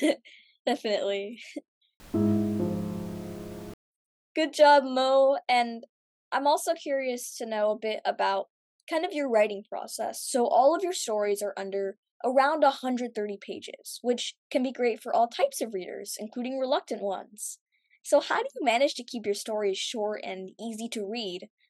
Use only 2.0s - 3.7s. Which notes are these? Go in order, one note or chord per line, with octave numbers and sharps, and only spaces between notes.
G#2 E4
F3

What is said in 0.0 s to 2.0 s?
Definitely.